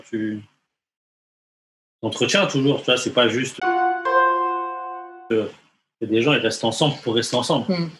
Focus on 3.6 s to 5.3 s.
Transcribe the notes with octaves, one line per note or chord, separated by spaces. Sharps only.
F4 F#4 F#5
C5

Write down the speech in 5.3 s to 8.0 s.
euh, il y a des gens, ils restent ensemble pour rester ensemble. Hmm.